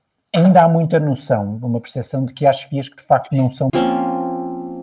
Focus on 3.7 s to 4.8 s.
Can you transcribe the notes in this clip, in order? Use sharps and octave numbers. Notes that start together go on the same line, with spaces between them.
F3 A#3 C4 C#4